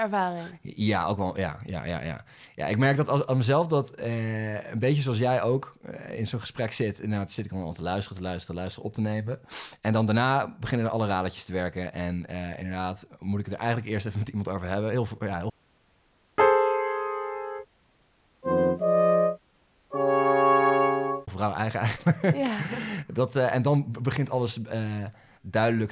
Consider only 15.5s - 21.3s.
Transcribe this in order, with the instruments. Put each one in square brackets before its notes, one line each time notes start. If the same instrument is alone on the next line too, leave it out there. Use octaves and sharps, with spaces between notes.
[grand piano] G#4 A4 C5
[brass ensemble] F2 D#3 B3 C5
F3 G#4 C5 D5 D#5
[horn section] C#3 G4 C#5